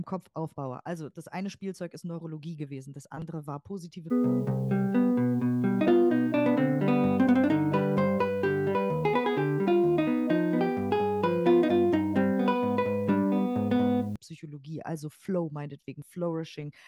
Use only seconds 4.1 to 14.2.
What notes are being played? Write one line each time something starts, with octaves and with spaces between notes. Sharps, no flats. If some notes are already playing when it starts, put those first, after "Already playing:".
Already playing: B3 G#4
C2
C2
G3
B3
B2
B2
G3
D#4
B3 F4
B2 D#4
B2 D4
B3
D3 C4
G3
B3
G2
C4
G2 B3
C4
D4
D3 D#4
G3 B4
G2 C5
G2 B4
D3 G4
G3
B4
D#2
G#4
B3 B4
G#4
D3 G4
G3
F4
D#2
D#4
B3
F3 D#4
B3
G4
G2
G#4
G2
F3 B4
B3 F4
D#4
G2 F4
G2 D#4
G3 C4
B3
B4
G#2
B4
G#2
G3 D4
B3
G#2
B3
G#2